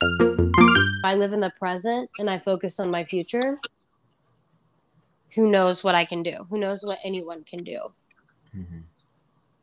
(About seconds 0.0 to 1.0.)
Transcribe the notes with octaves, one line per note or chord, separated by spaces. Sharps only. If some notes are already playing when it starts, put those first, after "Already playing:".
F2 F6
F3 A#3
F2
C6
F3 A#3 D6
F6
G2 G6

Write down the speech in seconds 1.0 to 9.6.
I live in the present and I focus on my future, who knows what I can do? Who knows what anyone can do? Mhm.